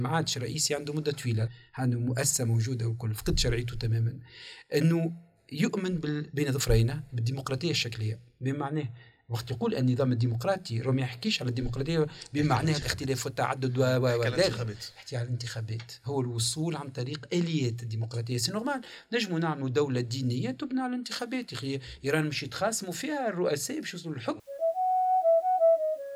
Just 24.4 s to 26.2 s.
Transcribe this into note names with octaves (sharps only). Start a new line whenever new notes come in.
C#5
E5
F#5
E5
F#5
E5
D#5
C#5